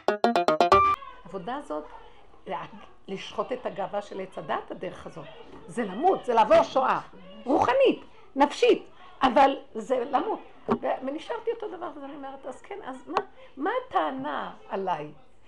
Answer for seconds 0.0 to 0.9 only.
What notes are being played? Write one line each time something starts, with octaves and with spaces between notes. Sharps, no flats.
G#3
A#3
F3
D#3
F3
G3 D6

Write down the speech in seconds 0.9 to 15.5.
העבודה הזאת, לשחוט את הגאווה של עץ הדת, הדרך הזאת. זה למות, זה לעבור שואה. רוחנית, נפשית, אבל זה למות. ונשארתי אותו דבר, ואז אני אומרת, אז כן, אז מה, מה הטענה עליי?